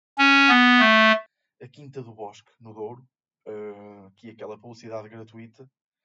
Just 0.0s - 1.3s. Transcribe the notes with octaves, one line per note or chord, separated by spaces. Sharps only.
C#4
B3
A3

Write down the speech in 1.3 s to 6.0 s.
a Quinta do Bosque, no Douro, que é aquela publicidade gratuita